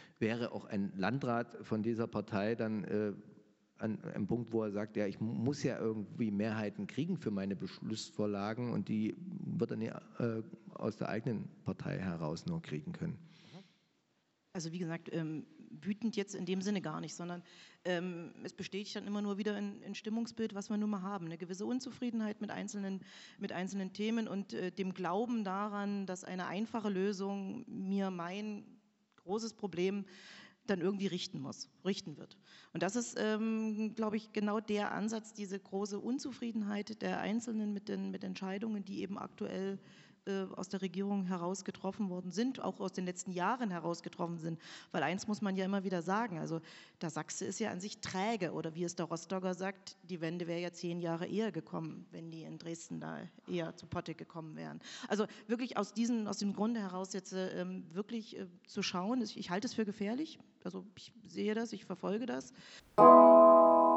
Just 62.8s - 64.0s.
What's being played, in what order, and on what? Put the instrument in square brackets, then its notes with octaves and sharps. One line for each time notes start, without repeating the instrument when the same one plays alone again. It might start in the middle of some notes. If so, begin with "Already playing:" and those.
[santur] G#3 B3 E4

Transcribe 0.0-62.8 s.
wäre auch ein Landrat von dieser Partei dann äh, an einem Punkt, wo er sagt, ja, ich muss ja irgendwie Mehrheiten kriegen für meine Beschlussvorlagen und die wird er nicht, äh, aus der eigenen Partei heraus nur kriegen können. Also wie gesagt, ähm, wütend jetzt in dem Sinne gar nicht, sondern ähm, es bestätigt dann immer nur wieder ein, ein, Stimmungsbild, was wir nun mal haben. Eine gewisse Unzufriedenheit mit einzelnen, mit einzelnen Themen und äh, dem Glauben daran, dass eine einfache Lösung mir mein großes Problem dann irgendwie richten muss, richten wird. Und das ist, ähm, glaube ich, genau der Ansatz, diese große Unzufriedenheit der Einzelnen mit den mit Entscheidungen, die eben aktuell äh, aus der Regierung heraus getroffen worden sind, auch aus den letzten Jahren heraus getroffen sind. Weil eins muss man ja immer wieder sagen, also der Sachse ist ja an sich träge oder wie es der Rostocker sagt, die Wende wäre ja zehn Jahre eher gekommen, wenn die in Dresden da eher zu Potte gekommen wären. Also wirklich aus, diesen, aus dem Grunde heraus jetzt ähm, wirklich äh, zu schauen, ich, ich halte es für gefährlich, also ich sehe das, ich verfolge das,